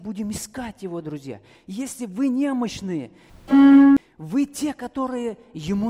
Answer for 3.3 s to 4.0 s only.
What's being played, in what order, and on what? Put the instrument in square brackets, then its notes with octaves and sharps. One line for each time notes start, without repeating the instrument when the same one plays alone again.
[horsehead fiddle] C#4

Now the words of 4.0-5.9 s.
вы те, которые Ему